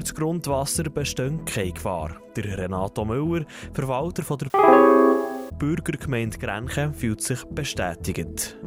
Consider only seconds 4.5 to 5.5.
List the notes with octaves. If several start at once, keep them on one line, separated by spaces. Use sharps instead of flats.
C4 E4 G4 G#4 C#5